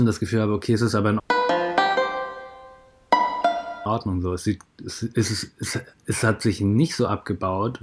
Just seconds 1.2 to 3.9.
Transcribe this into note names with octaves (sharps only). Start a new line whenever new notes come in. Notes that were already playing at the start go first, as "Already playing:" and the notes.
B4
F3
G4
C5
B5
F5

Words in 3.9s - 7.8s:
Ordnung so. Es, sieht, es, es, es, es hat sich nicht so abgebaut,